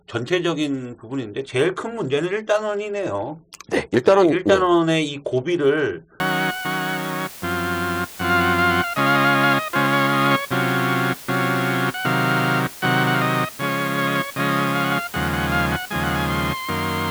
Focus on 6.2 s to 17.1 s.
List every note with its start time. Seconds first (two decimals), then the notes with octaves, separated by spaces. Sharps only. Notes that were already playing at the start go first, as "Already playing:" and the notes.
Already playing: D#3 F#3 C#4 F#5
6.65 D#3 F#3 C#4
7.42 F#2 F3 C4 F4
8.19 F#2 F3 C4 F4 F#5
8.30 F5
8.40 F#5
8.58 F5
8.71 F#5
8.84 F5
8.96 C#3 G#3 C#4 F4 D#5
9.06 F5
9.15 D#5
9.24 F5
9.35 D#5
9.44 F5
9.53 D#5
9.73 C#3 G#3 C#4 F4 C5
9.93 C#5
10.13 D#5
10.31 C#5
10.51 C3 F#3 C#4 F4
11.28 C3 F#3 C#4 F4
11.94 F#5
12.05 C3 D#3 F#3 F5
12.82 C3 D#3 F#3 F#5
13.07 F#5
13.14 F5
13.21 D#5
13.59 C#3 F3 G#3 C#4 C#5
13.98 C#5
14.07 D#5
14.16 C#5
14.36 C#3 F3 G#3 C#4 D#5
14.75 F5
14.84 F#5
14.92 F5
15.14 D#2 C#3 F3 G#3 F#5
15.33 F#5
15.52 F5
15.72 F#5
15.91 D#2 C#3 F3 G#3 G#5
16.04 F#5
16.15 G#5
16.30 C6
16.69 F#2 D#3 A#3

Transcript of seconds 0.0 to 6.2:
전체적인 부분인데 제일 큰 문제는 1단원이네요. 네. 일단은 네. 1단원의 이 고비를